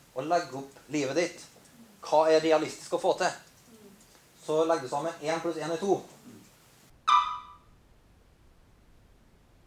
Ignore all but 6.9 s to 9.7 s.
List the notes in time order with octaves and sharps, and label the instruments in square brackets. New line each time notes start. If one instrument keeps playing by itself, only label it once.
[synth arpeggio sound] B5 D6 D#6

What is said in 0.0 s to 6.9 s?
og legger opp livet ditt Hva er realistisk å få til? Så legger du sammen 1 pluss 1 er 2.